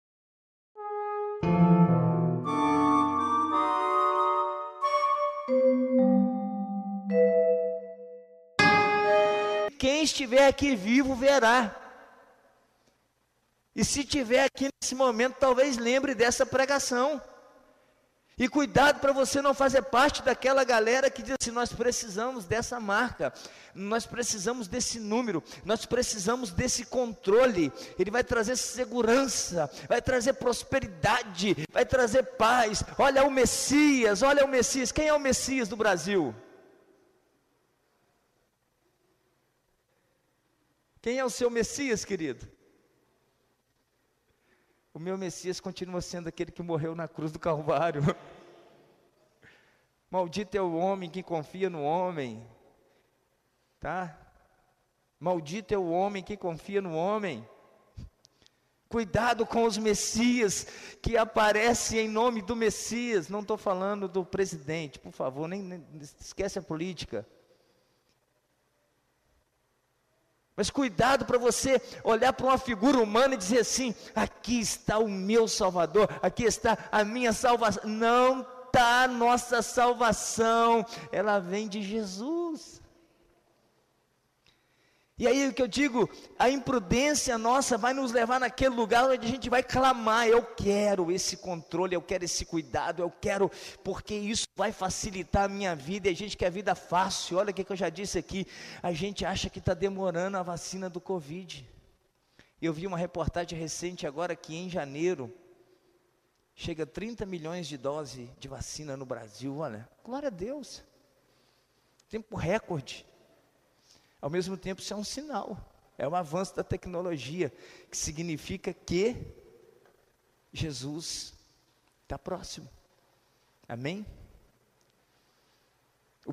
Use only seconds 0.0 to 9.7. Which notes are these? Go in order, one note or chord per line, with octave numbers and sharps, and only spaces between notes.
G#4
E3 F3 A4
B2 F4
F#2 B3 D4 A4 C#6 D6
D#4 D6
F#4 A4 D5 A#5 C6 D#6
D5 C#6
B3 C5
G3
B4 E5
G#4
D#5